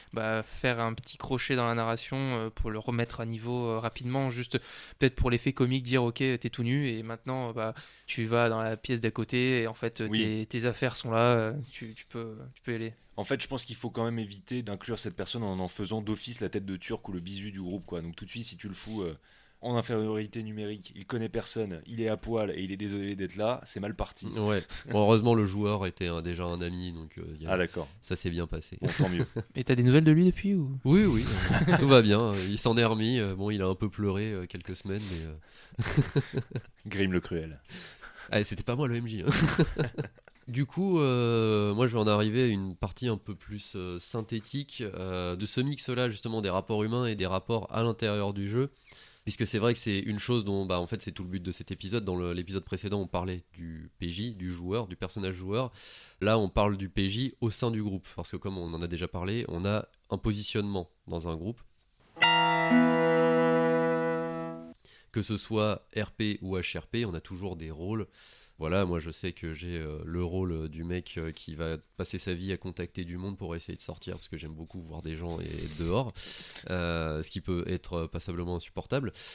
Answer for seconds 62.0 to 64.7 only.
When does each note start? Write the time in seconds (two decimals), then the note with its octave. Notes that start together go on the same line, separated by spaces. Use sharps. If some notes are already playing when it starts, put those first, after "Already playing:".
62.22 E3 E5 F5 A#5
62.70 B3 B4